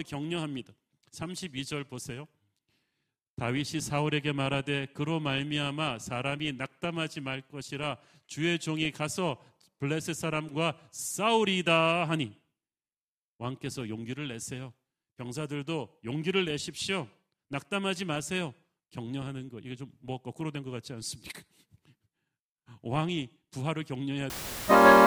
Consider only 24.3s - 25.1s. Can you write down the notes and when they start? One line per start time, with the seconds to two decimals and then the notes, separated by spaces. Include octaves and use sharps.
24.69 G3 A#3 C#4 F4 D#5
24.85 C#5